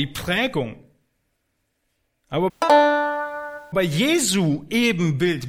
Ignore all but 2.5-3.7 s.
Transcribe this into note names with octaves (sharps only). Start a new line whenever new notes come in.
E4
D4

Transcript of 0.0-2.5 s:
die Prägung. Aber